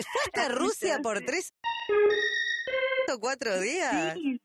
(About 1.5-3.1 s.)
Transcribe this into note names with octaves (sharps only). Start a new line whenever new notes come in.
A#5
G#4
A#6
C5